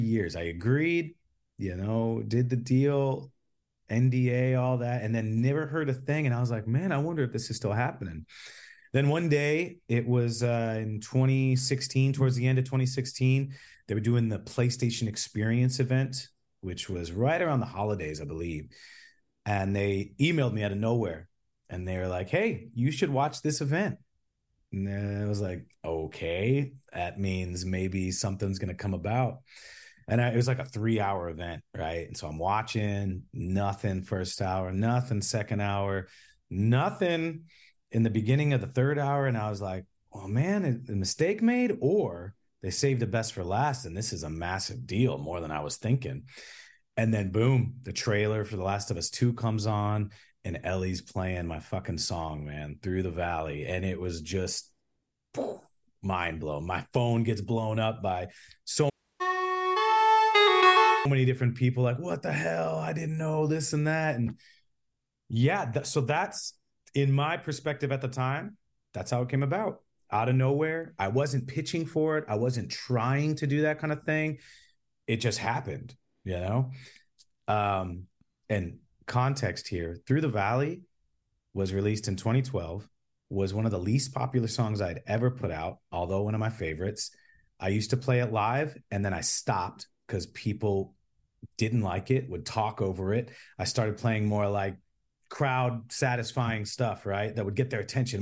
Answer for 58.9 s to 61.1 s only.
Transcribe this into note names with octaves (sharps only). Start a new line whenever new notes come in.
F#4
A4
G#4
F#4
F#4
A4